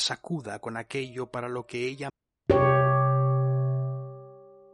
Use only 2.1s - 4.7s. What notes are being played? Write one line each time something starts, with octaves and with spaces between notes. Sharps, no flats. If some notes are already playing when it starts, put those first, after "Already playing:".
C3 G4 C#5